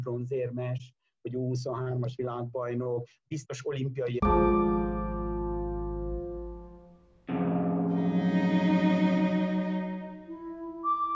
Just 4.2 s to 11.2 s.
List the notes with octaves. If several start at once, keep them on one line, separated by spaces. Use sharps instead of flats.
G#1 F3 G#3 D6
F2 A2 C#3
F#3 D#4
E4
D6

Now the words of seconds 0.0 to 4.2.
bronzérmes, hogy 23-as világbajnok, biztos olimpiai